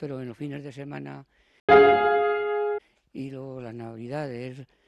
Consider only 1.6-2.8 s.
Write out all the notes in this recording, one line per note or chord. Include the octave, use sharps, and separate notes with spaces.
G#4 F5